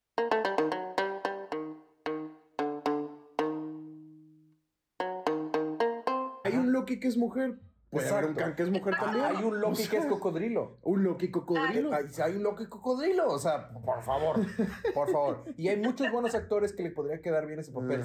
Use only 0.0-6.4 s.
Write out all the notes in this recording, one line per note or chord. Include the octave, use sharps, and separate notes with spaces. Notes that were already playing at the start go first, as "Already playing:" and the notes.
A#3
A3
G3
D#3
F#3
G3
G3
D#3
D#3
D3
D3
D#3
F#3
D#3
D#3
A#3
C4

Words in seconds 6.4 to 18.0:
Hay un Loki que es mujer. Puede haber un Exacto. Kang que es mujer también. Hay un Loki O que es cocodrilo. Un Loki cocodrilo. Hay, hay un Loki cocodrilo. O sea, por favor. Por favor. Y hay muchos buenos actores que le podría quedar bien ese papel.